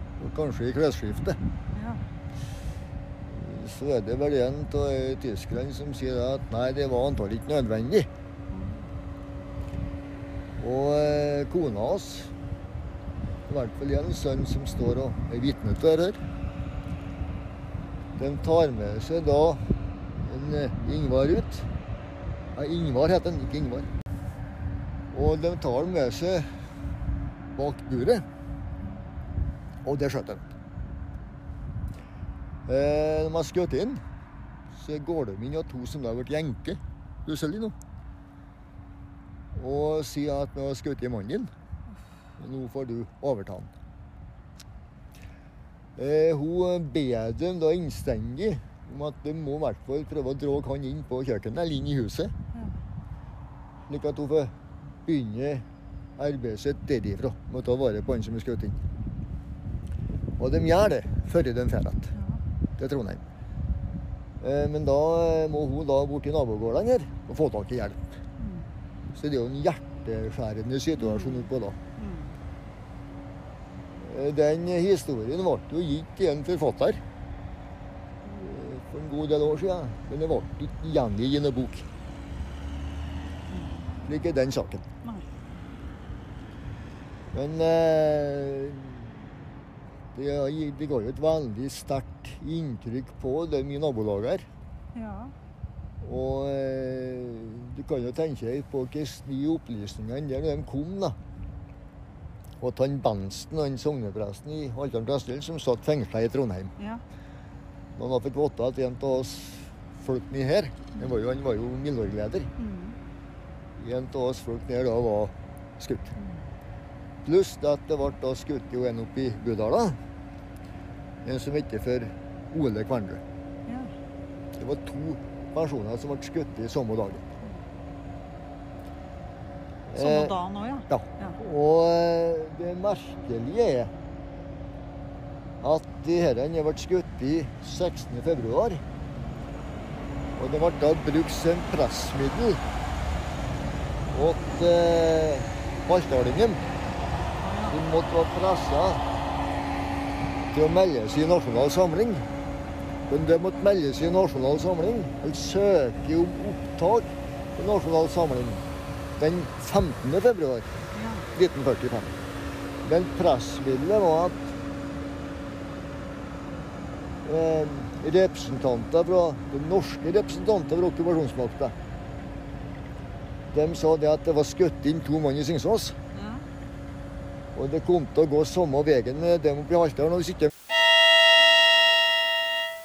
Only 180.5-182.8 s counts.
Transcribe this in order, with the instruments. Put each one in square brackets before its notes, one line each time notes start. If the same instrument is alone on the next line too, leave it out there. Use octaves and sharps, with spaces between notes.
[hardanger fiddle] E5 A#5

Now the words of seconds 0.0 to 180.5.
kanskje i klesskiftet, ja. så er det vel en av tyskerne som sier at nei, det var antagelig ikke nødvendig. Og eh, kona hans, i hvert fall en sønn som står og er vitne til dette her, de tar med seg da en eh, Ingvar ut. Nei, Ingvar heter han, ikke Ingvar. Og de tar den med seg bak buret. Og det skjøt de. Eh, når man har skutt inn, så går de inn og to som da har vært jenke plutselig nå. Og sier at nå har jeg skutt i mannen din. Nå får du overta han. Eh, hun ber dem da innstendig om at de må i hvert fall prøve å dra han inn på kjøkkenet eller inn i huset. Slik at hun får begynne arbeidet sitt derifra med å ta vare på han som er skutt inn. Og de gjør det før de drar igjen til Trondheim. Eh, Men da må hun da bort til nabogårdene her og få tak i hjelp. Så det er jo en hjerteskjærende situasjon oppå da. Mm. Eh, Den historien ble jo gitt til en forfatter eh, for en god del år siden. Men det ble ikke gjengitt i noen bok. Slik er den saken. Men eh, det, det ga jo et veldig sterkt inntrykk på det i nabolaget her. Ja. Og eh, du kan jo tenke deg på hvordan de opplysningene der når de kom, da. Og at han Bensten, han sognepresten i Haltdalen prestedel, som satt fengsla i Trondheim Ja. Når han da fikk vite at en av oss folk ned her Han var jo, han var jo Milorg-leder. Mm. En av oss folk ned da var skutt. Pluss at det ble da skutt jo en oppe i Budala. En som het for Ole Kvernrud. Ja. Det var to personer som ble skutt i samme dagen. Samme Eh, dagen òg, ja. Ja. Ja. Og eh, det merkelige er at de herrene ble skutt i 16. februar. Og det ble da brukt som pressmiddel åt eh, Haltdalingen. De måtte være pressa til å melde seg i Nasjonal Samling. Men det måtte meldes i Nasjonal Samling, eller søke om opptak i Nasjonal Samling, den 15. februar. 1945. Men pressmiddelet var at eh, representanter fra, de norske representanter fra okkupasjonsmakta de sa det at det var skutt inn to mann i Singsås. Og det kom til å gå samme veien med dem oppe i Haltdalen hvis ikke